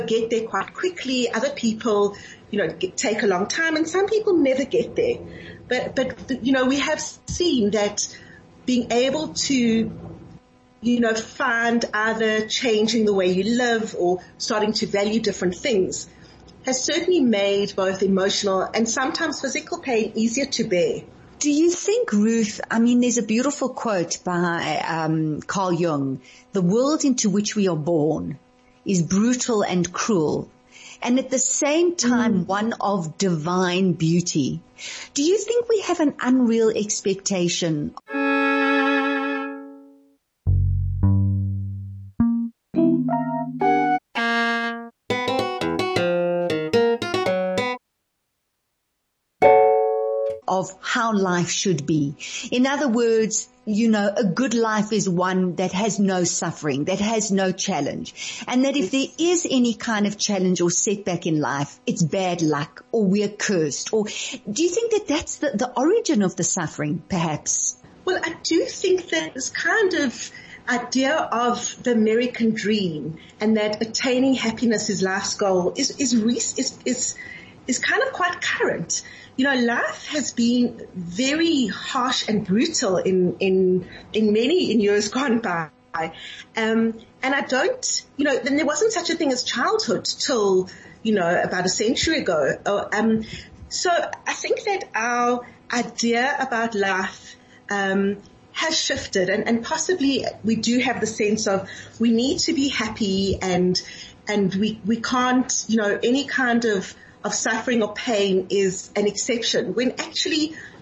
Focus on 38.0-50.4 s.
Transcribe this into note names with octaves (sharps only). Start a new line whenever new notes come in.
C#4 A4
F#1
G2
A#3
D#3 G3 B3 C4 D#4 E4
E5 F5 A#5
D4 G4 A#4 F#5 G#5
A#3
B3
C4
F#4
E2
F#4
F3
D#3
A#3
F4
F#4
F#3
B3
A4 C#5 F#5 A5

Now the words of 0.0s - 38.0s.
know, get there quite quickly. Other people, you know, take a long time and some people never get there. But, but, you know, we have seen that being able to, you know, find either changing the way you live or starting to value different things has certainly made both emotional and sometimes physical pain easier to bear. Do you think, Ruth, I mean, there's a beautiful quote by um, Carl Jung, the world into which we are born is brutal and cruel, and at the same time mm. one of divine beauty. Do you think we have an unreal expectation